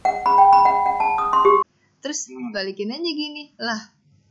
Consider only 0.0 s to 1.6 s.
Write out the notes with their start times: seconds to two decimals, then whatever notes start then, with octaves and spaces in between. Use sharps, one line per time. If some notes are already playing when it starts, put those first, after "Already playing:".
0.05 F#5
0.26 B5
0.38 G5
0.53 B5
0.65 F#5
0.86 F#5
1.00 A5
1.18 D#6
1.33 C6
1.45 G4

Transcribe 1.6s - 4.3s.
Terus Hmm. balikin aja gini lah.